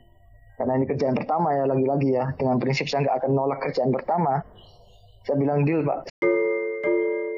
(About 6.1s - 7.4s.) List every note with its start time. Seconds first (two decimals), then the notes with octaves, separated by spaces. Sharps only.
6.22 F4 A4 C#5 C7
6.84 F4 A4 D5 C7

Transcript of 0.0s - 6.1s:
Karena ini kerjaan pertama ya lagi-lagi ya. Dengan prinsip saya nggak akan nolak kerjaan pertama saya bilang deal pak.